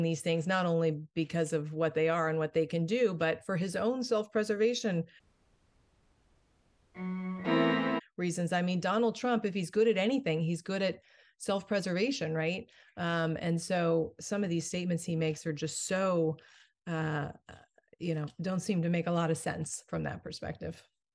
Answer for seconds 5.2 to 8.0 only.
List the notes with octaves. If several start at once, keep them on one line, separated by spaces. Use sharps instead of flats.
F#3
E3 A3 B3 C4 E4 A#4